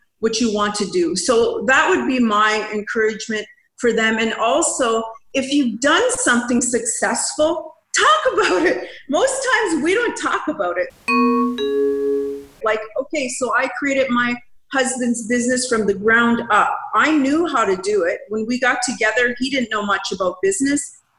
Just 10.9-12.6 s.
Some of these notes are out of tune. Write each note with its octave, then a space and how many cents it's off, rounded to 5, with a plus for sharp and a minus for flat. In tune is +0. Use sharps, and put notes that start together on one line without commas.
B3 +0 A#4 +0 C#6 +0
C#4 +20 G#4 +15